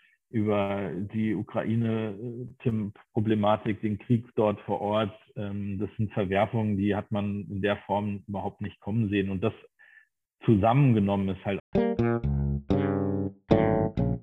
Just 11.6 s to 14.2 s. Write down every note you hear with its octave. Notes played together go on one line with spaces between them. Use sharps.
G3 A#3
A#2
C#2
G2 C#3
G#1 F#2 A2 D3
A#1 C#3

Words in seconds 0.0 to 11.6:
über die Ukraine-Problematik, den Krieg dort vor Ort. Ähm, das sind Verwerfungen, die hat man in der Form überhaupt nicht kommen sehen. Und das zusammengenommen ist halt